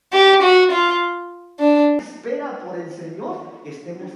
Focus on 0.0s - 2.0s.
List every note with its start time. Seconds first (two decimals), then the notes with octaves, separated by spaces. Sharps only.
0.13 G4
0.43 F#4
0.72 F4
1.59 D4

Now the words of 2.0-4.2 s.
espera por el Señor estemos